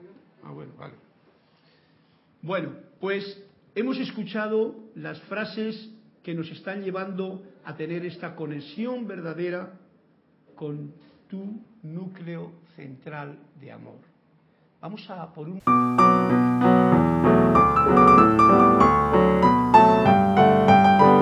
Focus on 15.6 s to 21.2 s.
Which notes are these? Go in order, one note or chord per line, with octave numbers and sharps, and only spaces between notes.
B2 D6
F#3 B3 D6
B2
F#3 B3
E2
B2 F#3 A3
D2 D6
E6
C#3 F#3 B3
D6
D6
A2 E6
D6
G3 B3
D6
D2 C#6
D3 F#3
B2 B5
F#3 A3 A5
G2 G5
D3 A3 F#5
G2 G5
G5
D3 G3 B3 B5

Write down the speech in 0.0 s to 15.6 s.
Ah, bueno, vale. Bueno, pues hemos escuchado las frases que nos están llevando a tener esta conexión verdadera con tu núcleo central de amor. Vamos a, por un